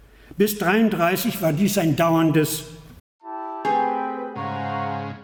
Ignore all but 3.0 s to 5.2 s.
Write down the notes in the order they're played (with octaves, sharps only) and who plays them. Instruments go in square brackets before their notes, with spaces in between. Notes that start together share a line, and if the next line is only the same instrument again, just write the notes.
[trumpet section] E4 G4 A5
[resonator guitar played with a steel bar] A3 G4 G#4 [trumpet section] C4 G5 [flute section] B4
[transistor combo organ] G#2 C#3 [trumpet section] C5 F5 F#5 [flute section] A#5 C#6